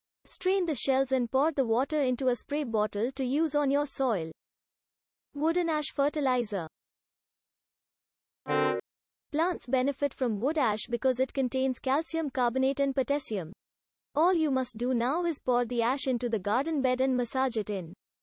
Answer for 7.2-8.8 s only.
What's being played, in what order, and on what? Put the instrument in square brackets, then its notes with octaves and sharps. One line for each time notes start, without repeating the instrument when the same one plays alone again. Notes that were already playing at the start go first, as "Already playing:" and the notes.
[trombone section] D3 [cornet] C4 [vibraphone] F#4 A#4 D5